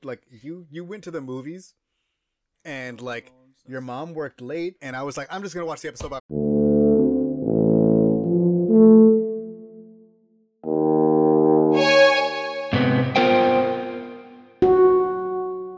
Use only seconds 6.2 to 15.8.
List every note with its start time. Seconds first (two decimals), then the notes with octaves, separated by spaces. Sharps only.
6.31 D2
6.98 C4
7.42 A1
8.24 F3
8.68 A3
10.66 D#2
11.76 C#5 G#5
12.73 G#2 C3 B3
13.16 B3 F4 A#4 C5 G5
14.62 F#4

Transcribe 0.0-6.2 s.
Like you, you went to the movies, and like your mom worked late, and I was like, I'm just gonna watch the episode by